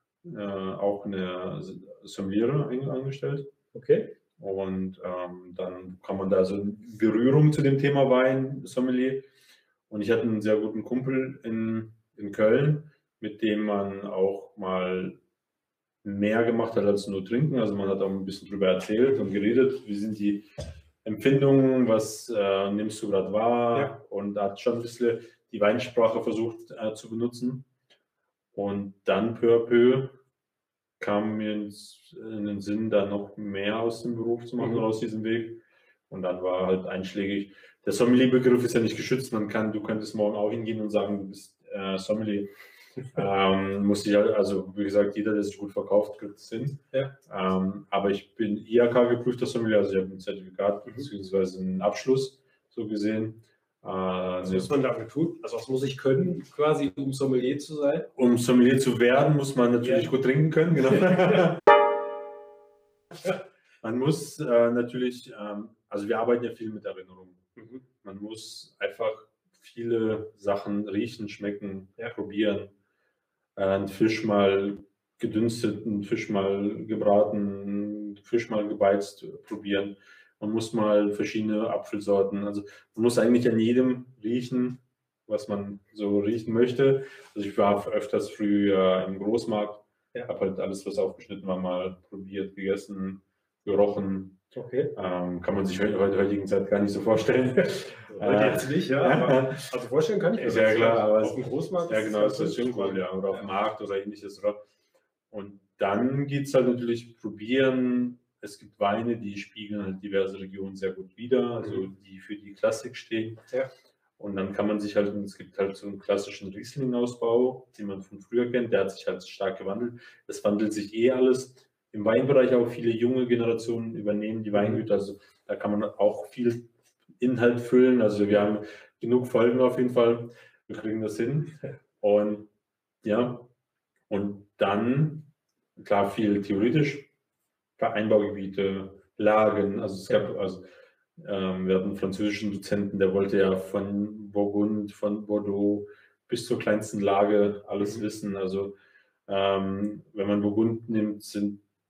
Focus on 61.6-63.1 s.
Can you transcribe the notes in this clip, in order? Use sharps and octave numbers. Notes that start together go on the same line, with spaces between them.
G#4 A#4 D5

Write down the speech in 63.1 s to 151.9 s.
man muss äh, natürlich, ähm, also wir arbeiten ja viel mit Erinnerungen. Mhm. Man muss einfach viele Sachen riechen, schmecken, ja. probieren. Einen Fisch mal gedünstet, einen Fisch mal gebraten, Fisch mal gebeizt probieren. Man muss mal verschiedene Apfelsorten, also man muss eigentlich an jedem riechen, was man so riechen möchte. Also ich war öfters früher im Großmarkt, ja. habe halt alles, was aufgeschnitten war, mal probiert, gegessen, gerochen. Okay. Ähm, kann man sich heute in der heutigen Zeit gar nicht so vorstellen. Heute jetzt nicht, ja. Aber, also vorstellen kann ich mir das. Ja, klar. Aber auf dem Großmarkt. Ja, genau, ist das cool, ja. Oder auf dem Markt oder ähnliches. Oder? Und dann geht es halt natürlich probieren. Es gibt Weine, die spiegeln halt diverse Regionen sehr gut wider, also mhm. die für die Klassik stehen. Ja. Und dann kann man sich halt, es gibt halt so einen klassischen Riesling-Ausbau, den man von früher kennt, der hat sich halt stark gewandelt. Das wandelt sich eh alles. Im Weinbereich auch viele junge Generationen übernehmen die Weingüter, also da kann man auch viel Inhalt füllen. Also wir haben genug Folgen auf jeden Fall. Wir kriegen das hin. Und ja, und dann, klar, viel theoretisch, Einbaugebiete, Lagen, also es gab, also ähm, wir hatten einen französischen Dozenten, der wollte ja von Burgund, von Bordeaux bis zur kleinsten Lage alles wissen. Also ähm, wenn man Burgund nimmt, sind